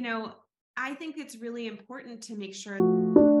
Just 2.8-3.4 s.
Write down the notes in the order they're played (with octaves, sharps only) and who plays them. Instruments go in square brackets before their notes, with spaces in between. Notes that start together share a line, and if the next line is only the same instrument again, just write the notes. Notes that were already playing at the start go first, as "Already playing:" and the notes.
Already playing: [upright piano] F3 F#4 [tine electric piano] A3
[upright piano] D4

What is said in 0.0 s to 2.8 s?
know, I think it's really important to make sure